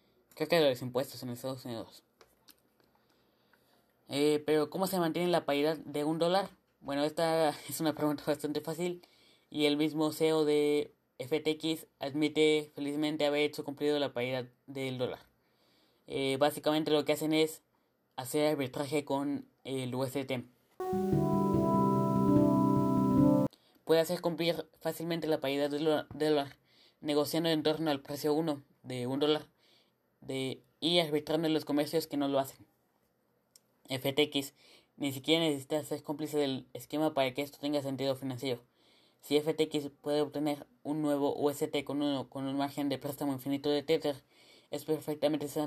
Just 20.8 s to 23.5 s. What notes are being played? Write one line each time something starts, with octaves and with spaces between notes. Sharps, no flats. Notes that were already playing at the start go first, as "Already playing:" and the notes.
Already playing: F#4
G3
D3 E4
G3
C3 E4
G3
C3
G3
D4
C3 E4
G3
C3
G3
C4
D3 D4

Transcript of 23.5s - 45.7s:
Puede hacer cumplir fácilmente la paridad del dólar negociando en torno al precio 1 de un dólar y arbitrando en los comercios que no lo hacen. FTX ni siquiera necesita ser cómplice del esquema para que esto tenga sentido financiero. Si FTX puede obtener un nuevo UST con, uno, con un margen de préstamo infinito de Tether, es perfectamente